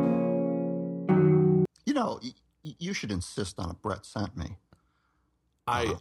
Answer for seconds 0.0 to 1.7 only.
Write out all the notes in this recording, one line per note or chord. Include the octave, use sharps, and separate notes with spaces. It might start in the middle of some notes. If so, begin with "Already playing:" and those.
Already playing: C#3 F3 A#3 C#4
F#2 D#3 F#3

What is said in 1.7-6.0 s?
You know, you should insist on a Brett sent me. I uh-huh.